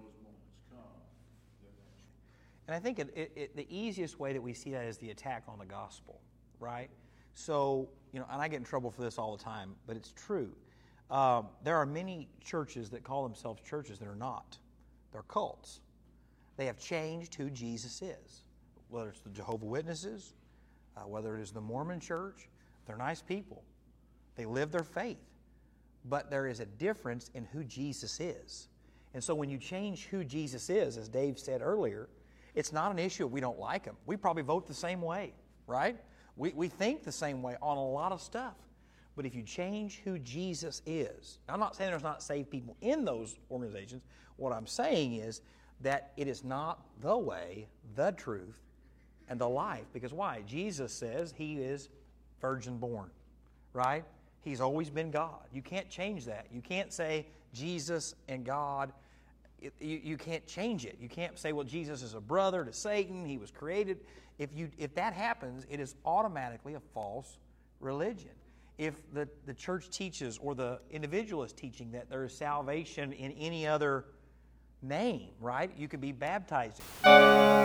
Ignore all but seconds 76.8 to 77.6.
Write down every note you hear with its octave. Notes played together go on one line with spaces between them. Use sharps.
C#3 G#3 C#4 D5 F#5